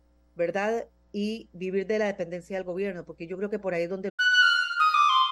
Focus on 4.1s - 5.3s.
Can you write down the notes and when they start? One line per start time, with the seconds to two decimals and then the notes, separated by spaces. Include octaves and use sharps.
4.19 F#6
4.31 F#6
4.42 F6
4.80 D#6
4.94 D6
5.09 C6